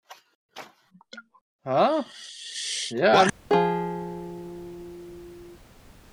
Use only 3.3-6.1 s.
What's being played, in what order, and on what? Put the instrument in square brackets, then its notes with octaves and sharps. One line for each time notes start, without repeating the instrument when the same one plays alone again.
[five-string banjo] F3 G#4